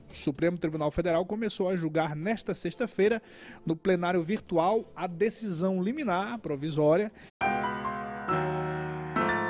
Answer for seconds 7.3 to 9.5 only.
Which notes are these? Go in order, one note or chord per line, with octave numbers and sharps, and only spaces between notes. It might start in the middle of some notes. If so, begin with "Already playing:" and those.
C#2 B2 G#3 G5
B5
C6
D#2 D#3 F#3 E6
G#2 F3 A3 E6
A6